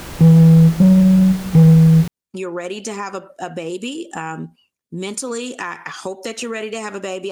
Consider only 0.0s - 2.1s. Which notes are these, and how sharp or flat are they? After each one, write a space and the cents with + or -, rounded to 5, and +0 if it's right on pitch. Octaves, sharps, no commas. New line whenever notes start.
E3 -20
F#3 +25
E3 -35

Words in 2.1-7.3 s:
you're ready to have a, a baby. Um, mentally, I hope that you're ready to have a baby.